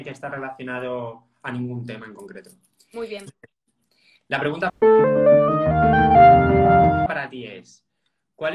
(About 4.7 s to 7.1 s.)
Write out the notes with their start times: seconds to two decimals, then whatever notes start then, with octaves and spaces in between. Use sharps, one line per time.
4.82 A3 A4
4.99 D3
5.04 C5
5.15 D4
5.26 D5
5.32 D3
5.48 D#3 D#5
5.66 D#2 F5
5.82 A3
5.93 G5
5.98 D#2
6.10 G5
6.15 C3 F5
6.31 F2
6.49 G3
6.65 F2
6.82 D#3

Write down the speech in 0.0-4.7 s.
que estar relacionado a ningún tema en concreto. Muy bien. La pregunta